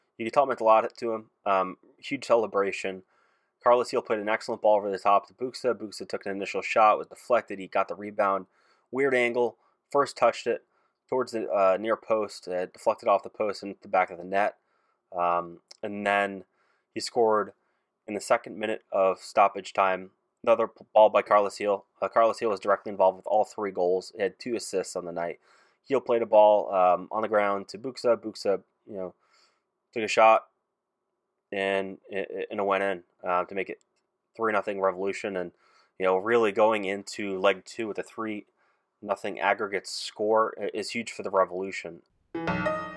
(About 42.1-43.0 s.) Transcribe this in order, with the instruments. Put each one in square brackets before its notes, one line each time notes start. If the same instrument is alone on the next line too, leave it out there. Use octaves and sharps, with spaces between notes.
[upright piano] E3
B1
D#5